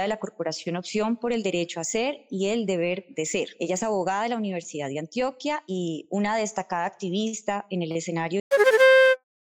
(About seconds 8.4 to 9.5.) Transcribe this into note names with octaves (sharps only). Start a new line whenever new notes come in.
C#5
G#4
C5
A4
C5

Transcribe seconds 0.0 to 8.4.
de la Corporación Opción por el Derecho a Ser y el Deber de Ser. Ella es abogada de la Universidad de Antioquia y una destacada activista en el escenario